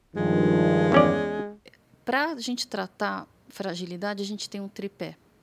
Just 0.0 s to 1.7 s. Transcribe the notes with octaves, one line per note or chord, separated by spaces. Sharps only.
G2 D#3 F3 G#3
E2 C#4 D5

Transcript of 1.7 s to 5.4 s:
Para a gente tratar fragilidade, a gente tem um tripé,